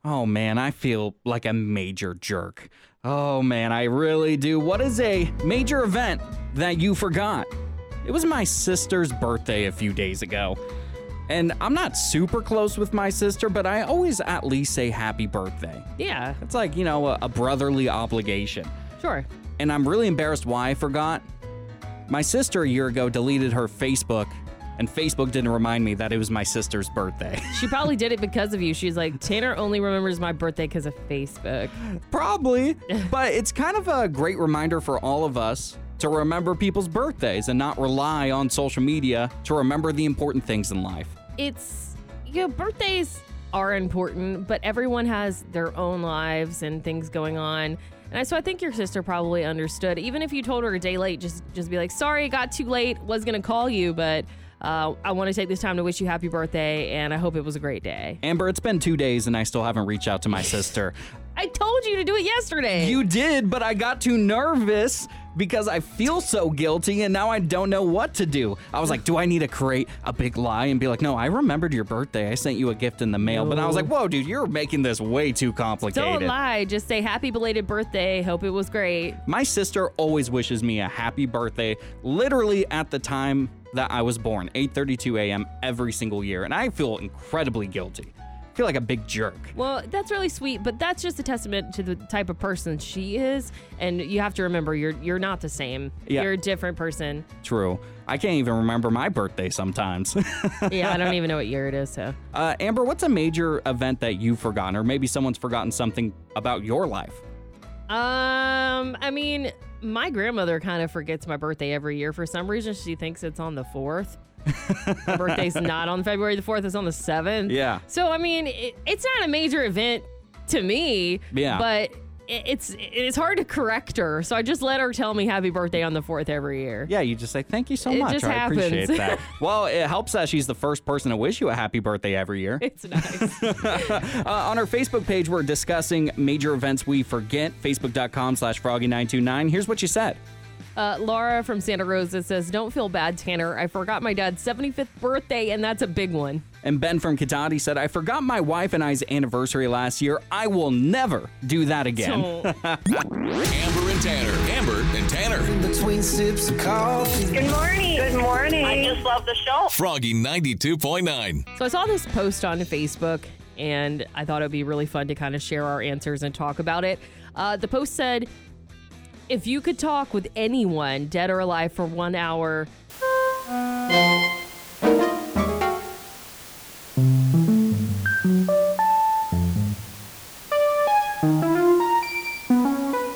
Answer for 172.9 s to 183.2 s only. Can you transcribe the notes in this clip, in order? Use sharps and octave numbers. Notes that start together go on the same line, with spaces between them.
C5
B3
F3 C6
G3 A3 B3 D#4 E4 A#4
A#3 F4 D#5
D#2 G3 G#3 E5 C#6 D6
G#4
F#4 A4 F5 G5 F6
C3
E3
A3
G#2
G2
G6
F#3
D5
A5
F2
G#2
D5
G#5
D#3
E4
F4
A#5
D7
B3
C#4
B4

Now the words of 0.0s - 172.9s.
Oh man, I feel like a major jerk. Oh man, I really do. What is a major event that you forgot? It was my sister's birthday a few days ago. And I'm not super close with my sister, but I always at least say happy birthday. Yeah, It's like, you know, a, a brotherly obligation. sure. And I'm really embarrassed why I forgot. My sister a year ago deleted her Facebook, and Facebook didn't remind me that it was my sister's birthday. She probably did it because of you. She's like, Tanner only remembers my birthday because of Facebook. Probably. but it's kind of a great reminder for all of us to remember people's birthdays and not rely on social media to remember the important things in life. It's, you know, birthdays are important, but everyone has their own lives and things going on. And I, so I think your sister probably understood. Even if you told her a day late, just just be like, sorry, it got too late, was gonna call you, but Uh, I want to take this time to wish you happy birthday, and I hope it was a great day. Amber, it's been two days and I still haven't reached out to my sister. I told you to do it yesterday. You did, but I got too nervous because I feel so guilty and now I don't know what to do. I was like, do I need to create a big lie and be like, no, I remembered your birthday. I sent you a gift in the mail. But I was like, whoa, dude, you're making this way too complicated. Don't lie. Just say happy belated birthday. Hope it was great. My sister always wishes me a happy birthday, literally at the time that I was born, 8:32 a.m. every single year, and I feel incredibly guilty. I feel like a big jerk. Well, that's really sweet, but that's just a testament to the type of person she is. And you have to remember, you're you're not the same. Yeah. You're a different person. True. I can't even remember my birthday sometimes. Yeah, I don't even know what year it is. So uh, Amber, what's a major event that you've forgotten, or maybe someone's forgotten something about your life? Um, I mean, my grandmother kind of forgets my birthday every year. For some reason, she thinks it's on the 4th. my birthday's not on February the 4th, it's on the 7th. Yeah. So, I mean, it, it's not a major event to me. Yeah. But it's it's hard to correct her. So I just let her tell me happy birthday on the 4th every year. Yeah, you just say thank you so It much. just I happens. appreciate that. well, it helps that she's the first person to wish you a happy birthday every year. It's nice. Uh, on our Facebook page, we're discussing major events we forget. Facebook.com slash Froggy929. Here's what you said. Uh, Laura from Santa Rosa says, Don't feel bad, Tanner. I forgot my dad's 75th birthday, and that's a big one. And Ben from Cotati said, I forgot my wife and I's anniversary last year. I will never do that again. So, Amber and Tanner. Amber and Tanner. Between sips of coffee. Good morning. Good morning. I just love the show. Froggy 92.9. so I saw this post on Facebook, and I thought it would be really fun to kind of share our answers and talk about it. Uh, the post said, If you could talk with anyone, dead or alive, for one hour,